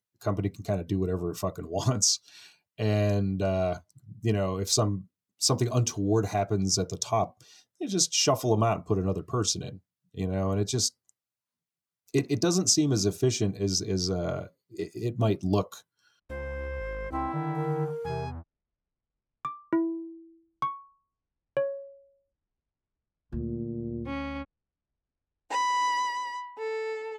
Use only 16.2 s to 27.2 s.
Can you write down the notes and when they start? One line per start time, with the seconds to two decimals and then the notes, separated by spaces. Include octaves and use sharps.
16.30 C#2 C5
16.80 G#1
17.12 C#2 C4 E4
17.33 D3 D#3
17.55 A#4
18.05 E2 C3 G#5
19.45 D6
19.73 E4
20.62 C#6
21.57 C#5
23.32 D2 A#2
24.06 C#4
25.51 B5
26.58 A4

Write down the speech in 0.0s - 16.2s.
company can kind of do whatever it fucking wants, and uh, you know, if some something untoward happens at the top, they just shuffle them out and put another person in, you know, and it just it, it doesn't seem as efficient as as uh it, it might look,